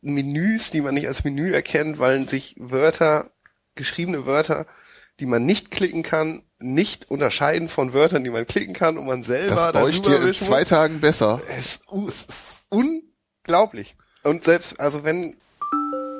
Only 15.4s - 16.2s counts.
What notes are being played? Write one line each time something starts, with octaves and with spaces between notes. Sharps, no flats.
D6
D4 E6
C5